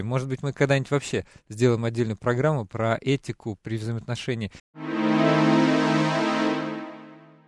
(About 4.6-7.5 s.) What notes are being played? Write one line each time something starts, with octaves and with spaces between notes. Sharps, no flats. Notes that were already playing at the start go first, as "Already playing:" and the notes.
D#3 A3 C4 D#4 E4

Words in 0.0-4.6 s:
Может быть, мы когда-нибудь вообще сделаем отдельную программу про этику при взаимоотношении.